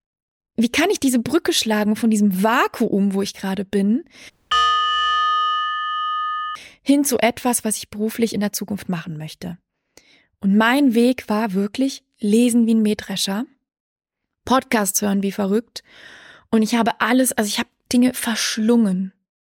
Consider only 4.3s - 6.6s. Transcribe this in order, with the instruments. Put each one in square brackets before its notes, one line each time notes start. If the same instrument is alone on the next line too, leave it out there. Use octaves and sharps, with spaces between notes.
[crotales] D#6 A6 F#7 G7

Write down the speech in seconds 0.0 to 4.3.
Wie kann ich diese Brücke schlagen von diesem Vakuum, wo ich gerade bin,